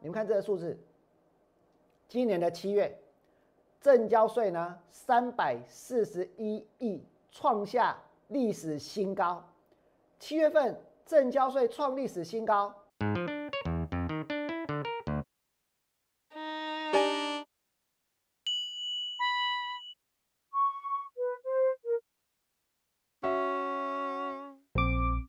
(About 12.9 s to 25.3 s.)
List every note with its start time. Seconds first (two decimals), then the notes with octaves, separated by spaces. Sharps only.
13.01 G#2
13.15 F3
13.28 D4
13.53 C#5
13.65 E2
13.92 F2
14.09 D#3
14.30 D4
14.49 E4
14.69 D3
14.85 A#4
15.07 D2
16.34 D#4
16.93 D4 G4 D5 G#5
18.47 F#7
19.19 B5
20.53 C#6
21.17 B4
21.44 C5
21.85 A#4
23.23 C#4 F#4 E5
24.75 A#1 C4 D6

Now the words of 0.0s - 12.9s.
你们看这个数字，今年的七月，正交税呢三百四十一亿，创下历史新高。七月份正交税创历史新高，